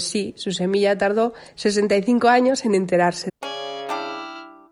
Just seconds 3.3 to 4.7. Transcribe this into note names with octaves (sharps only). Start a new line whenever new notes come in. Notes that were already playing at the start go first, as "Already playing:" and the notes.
C#3 C#4 D5 G#6
G3 D4 E4 G4 F6